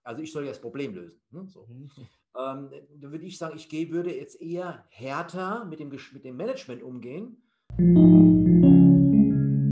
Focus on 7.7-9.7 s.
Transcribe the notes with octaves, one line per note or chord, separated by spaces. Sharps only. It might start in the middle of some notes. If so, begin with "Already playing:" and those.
Already playing: A#1
F3
G#2 D#4
G#3
A#1
F3
C#3 C#4
C#2
C#2
G#3
C#3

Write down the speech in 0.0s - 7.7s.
Also ich soll ja das Problem lösen. Ne, so. Mhm. Ähm, dann würde ich sagen, ich gehe, würde jetzt eher härter mit dem, mit dem Management umgehen,